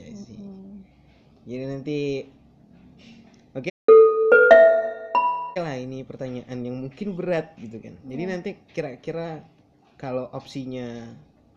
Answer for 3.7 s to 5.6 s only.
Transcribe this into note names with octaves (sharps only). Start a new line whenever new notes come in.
A4
B4
E5
B5